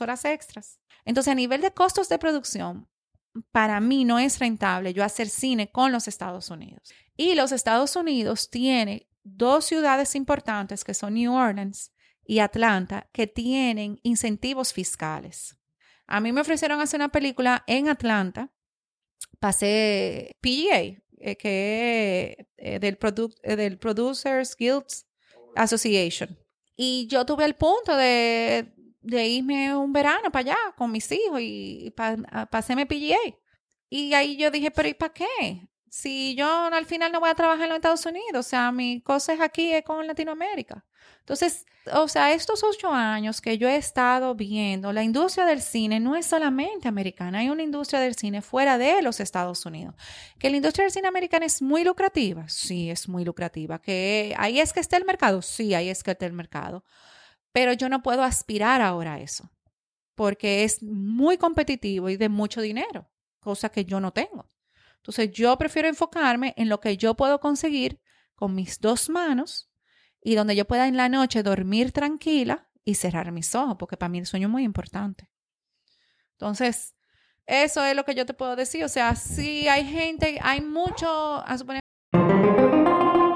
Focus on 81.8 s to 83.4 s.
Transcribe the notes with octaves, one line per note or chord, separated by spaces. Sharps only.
F3
G3
G#3
C4
D#4
F4
F4
F4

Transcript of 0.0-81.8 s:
horas extras. Entonces, a nivel de costos de producción, para mí no es rentable yo hacer cine con los Estados Unidos. Y los Estados Unidos tiene dos ciudades importantes que son New Orleans y Atlanta que tienen incentivos fiscales. A mí me ofrecieron hacer una película en Atlanta. Pasé PGA, eh, que es eh, del, eh, del Producers Guilds Association. Y yo tuve el punto de, de irme un verano para allá con mis hijos y pa, a- paséme PGA. Y ahí yo dije, pero ¿y para qué? Si yo al final no voy a trabajar en los Estados Unidos, o sea, mi cosa es aquí, es con Latinoamérica. Entonces, o sea, estos ocho años que yo he estado viendo, la industria del cine no es solamente americana, hay una industria del cine fuera de los Estados Unidos. Que la industria del cine americana es muy lucrativa, sí, es muy lucrativa. Que ahí es que está el mercado, sí, ahí es que está el mercado. Pero yo no puedo aspirar ahora a eso, porque es muy competitivo y de mucho dinero, cosa que yo no tengo. Entonces yo prefiero enfocarme en lo que yo puedo conseguir con mis dos manos y donde yo pueda en la noche dormir tranquila y cerrar mis ojos, porque para mí el sueño es muy importante. Entonces, eso es lo que yo te puedo decir. O sea, sí hay gente, hay mucho, a suponer,